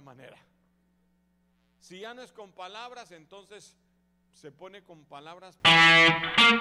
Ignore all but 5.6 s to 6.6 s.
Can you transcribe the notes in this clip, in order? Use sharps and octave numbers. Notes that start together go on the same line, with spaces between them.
E3
A#3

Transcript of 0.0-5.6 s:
manera. Si ya no es con palabras, entonces se pone con palabras,